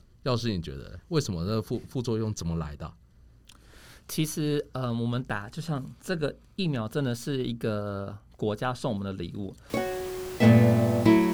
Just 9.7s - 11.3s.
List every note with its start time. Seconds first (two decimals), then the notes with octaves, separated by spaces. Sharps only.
9.74 F#4 C#5
10.40 G2 A#2 D#3 A3 B3 E5
11.05 F#3 A3 E4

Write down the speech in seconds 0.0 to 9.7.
要是你觉得为什么这副副作用怎么来的？其实，呃，我们打就像这个疫苗，真的是一个国家送我们的礼物。